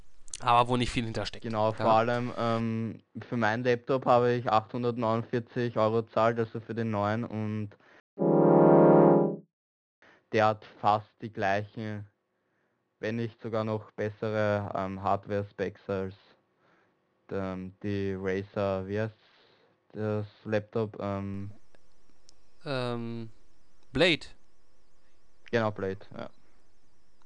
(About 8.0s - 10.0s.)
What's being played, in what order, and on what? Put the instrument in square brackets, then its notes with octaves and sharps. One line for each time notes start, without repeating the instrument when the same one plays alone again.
[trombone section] D#3 F3 G3 G#3 C#4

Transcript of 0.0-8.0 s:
aber wo nicht viel hintersteckt. Genau, vor allem ähm, für meinen Laptop habe ich 849 Euro zahlt, also für den neuen und